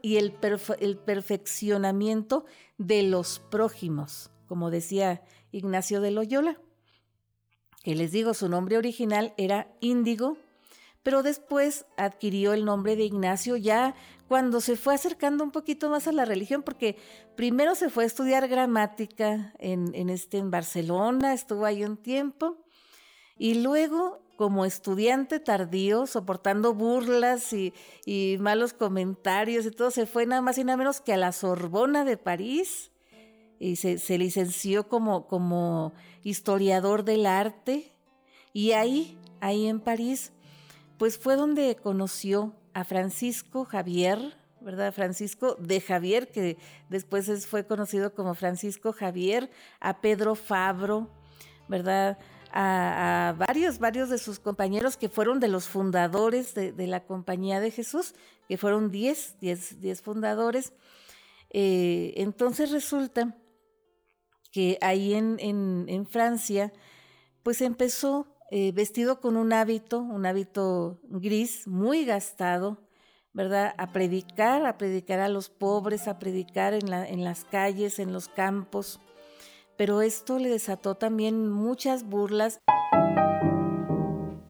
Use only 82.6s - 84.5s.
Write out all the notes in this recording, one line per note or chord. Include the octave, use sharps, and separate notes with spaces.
G#5 B5
G1 G2 E3 G3 E5 G#5
D#5 G5
G1 G2 E3 G3
E1 E2 D#3 G3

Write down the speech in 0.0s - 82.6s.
y el, el perfeccionamiento de los prójimos, como decía Ignacio de Loyola. Que les digo, su nombre original era Índigo pero después adquirió el nombre de Ignacio ya cuando se fue acercando un poquito más a la religión, porque primero se fue a estudiar gramática en, este, en Barcelona, estuvo ahí un tiempo, y luego como estudiante tardío, soportando burlas y, malos comentarios y todo, se fue nada más y nada menos que a la Sorbona de París y se, se licenció como, como historiador del arte. Y ahí, ahí en París, pues fue donde conoció a Francisco Javier, ¿verdad? Francisco de Javier, que después fue conocido como Francisco Javier, a Pedro Fabro, ¿verdad? A, varios, varios de sus compañeros que fueron de los fundadores de, la Compañía de Jesús, que fueron 10, 10, fundadores. Eh, entonces resulta que ahí en, en Francia, pues empezó eh, vestido con un hábito, un hábito gris, muy gastado, ¿verdad? A predicar, a predicar a los pobres, a predicar en, la, en las calles, en los campos. Pero esto le desató también muchas burlas